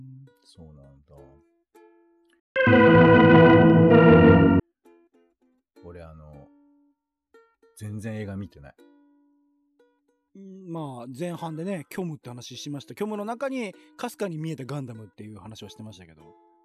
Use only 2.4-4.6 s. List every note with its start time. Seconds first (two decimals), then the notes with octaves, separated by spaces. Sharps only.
2.56 C5
2.67 A2 B3 B4
2.87 E3
3.08 A2
3.29 E3
3.49 A2
3.70 E3
3.90 E3 A#3 A#4
4.10 F#2
4.32 F#2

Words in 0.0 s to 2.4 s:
そうなんだ。